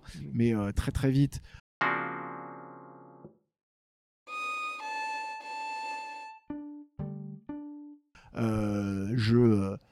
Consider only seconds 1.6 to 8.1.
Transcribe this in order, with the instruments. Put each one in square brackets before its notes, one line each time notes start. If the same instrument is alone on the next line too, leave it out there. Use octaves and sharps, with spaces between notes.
[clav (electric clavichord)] C#3 F3 A#3 C4 D4 F#4
[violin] D#6
A5
A5
[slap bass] D4
D3 G3 A3
D4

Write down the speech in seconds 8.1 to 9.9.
je